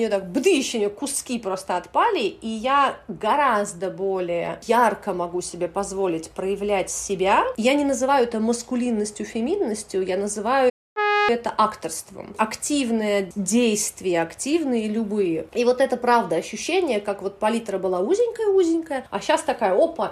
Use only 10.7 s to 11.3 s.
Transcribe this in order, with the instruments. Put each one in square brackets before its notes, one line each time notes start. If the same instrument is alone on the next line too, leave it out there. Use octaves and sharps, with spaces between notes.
[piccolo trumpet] G#4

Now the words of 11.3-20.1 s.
это акторством. Активное действие, активные любые. И вот это правда ощущение, как вот палитра была узенькая-узенькая, а сейчас такая опа,